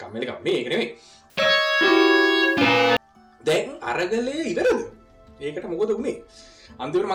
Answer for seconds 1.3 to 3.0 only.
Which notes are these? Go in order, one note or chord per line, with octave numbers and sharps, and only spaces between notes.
C#5 D#5 E6
E4 F#4 G4
C#4 F4 A#4 B4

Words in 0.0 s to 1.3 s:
කම්මලික මේ එකනෙේ